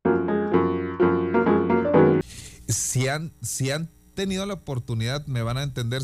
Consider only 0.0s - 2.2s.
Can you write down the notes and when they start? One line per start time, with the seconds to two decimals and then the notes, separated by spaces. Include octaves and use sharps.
0.05 F#2 F3 F#3 A#3
0.28 G#3
0.52 F#2 F3
1.00 F#2 F3 F#3
1.34 F#3 A#3
1.46 F#2 F3 G#3
1.69 F#3 A#3
1.85 D4
1.94 F#2 D#3 F#3 G#3 B3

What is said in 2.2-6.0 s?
Si han, si han tenido la oportunidad, me van a entender.